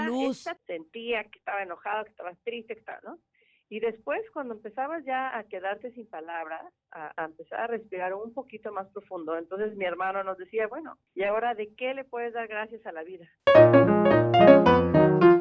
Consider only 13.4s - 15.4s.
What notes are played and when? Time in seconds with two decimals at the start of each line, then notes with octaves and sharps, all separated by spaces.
13.47 C#5
13.55 A#2 D#4 D#5
13.73 C#4 C#5
13.83 F3 G#3
14.05 C#5
14.11 A#2 D#4 D#5
14.34 F5
14.39 F3 G#3 D#5
14.47 C#4 C#5
14.66 F2 B3 B4
14.94 D#3 F#3 D#4
15.21 F3 F4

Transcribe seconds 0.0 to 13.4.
luz? esta sentía que estaba enojada, que estaba triste, que estaba, ¿no? Y después, cuando empezabas ya a quedarte sin palabras, a, empezar a respirar un poquito más profundo, entonces mi hermano nos decía, bueno, ¿y ahora de qué le puedes dar gracias a la vida?